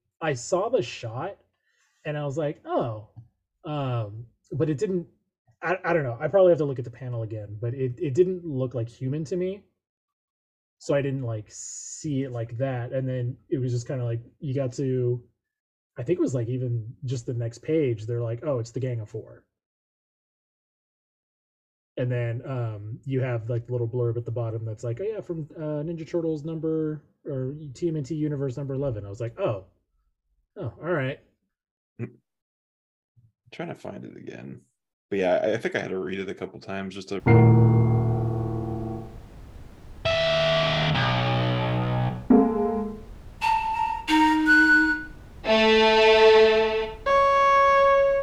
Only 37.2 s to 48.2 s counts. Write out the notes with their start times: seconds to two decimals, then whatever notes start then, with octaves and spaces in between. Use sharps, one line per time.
37.26 D#1 A2 A#4 F#5 C7
40.06 D#2 E5
40.94 B1
42.30 G#3 A#3 A4
43.42 A5 A#5
43.73 A#5
44.09 D#4 A#5
44.47 F#6
45.47 A3
47.06 C#5